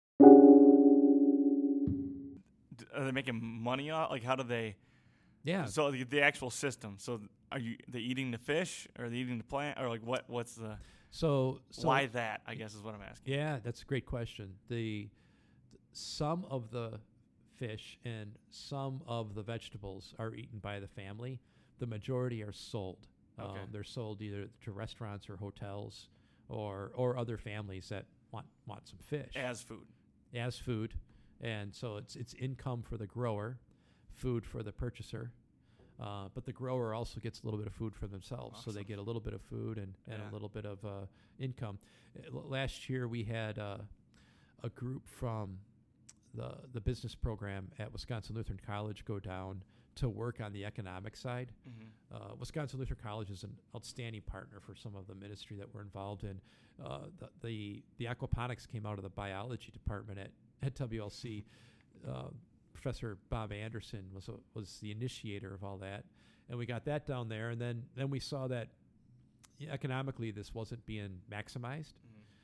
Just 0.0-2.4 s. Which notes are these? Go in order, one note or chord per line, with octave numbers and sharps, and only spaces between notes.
C#4 D4 F4 G4 G#4 F#5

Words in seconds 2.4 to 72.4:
are they making money off? Like how do they? yeah. So the, the actual system. So are you they eating the fish or are they eating the plant or like what? What's the So, so why that? I guess is what I'm asking. Yeah, that's a great question. The some of the fish and some of the vegetables are eaten by the family. The majority are sold. Okay. Um, they're sold either to restaurants or hotels or or other families that want want some fish. As food. as food, and so it's it's income for the grower, food for the purchaser. Uh, but the grower also gets a little bit of food for themselves, so they get a little bit of food and, and Yeah. a little bit of uh, income. L- Last year we had uh, a group from the the business program at Wisconsin Lutheran College go down to work on the economic side. hmm Uh, Wisconsin Lutheran College is an outstanding partner for some of the ministry that we're involved in. Uh, the, the the aquaponics came out of the biology department at at WLC. Uh, Professor Bob Anderson was a, was the initiator of all that, and we got that down there. And then then we saw that economically this wasn't being maximized, hmm